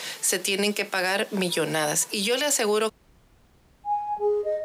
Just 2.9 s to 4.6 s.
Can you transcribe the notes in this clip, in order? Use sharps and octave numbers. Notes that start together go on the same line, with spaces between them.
G#5
G#4
D#5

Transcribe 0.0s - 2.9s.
se tienen que pagar millonadas. Y yo le aseguro